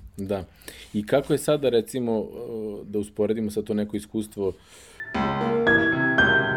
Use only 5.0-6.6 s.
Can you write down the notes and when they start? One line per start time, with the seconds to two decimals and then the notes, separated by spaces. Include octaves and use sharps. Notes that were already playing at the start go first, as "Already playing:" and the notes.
Already playing: A6
5.15 C#2
5.41 A#3
5.67 E3 G#6
5.92 C3
6.18 C#2 G6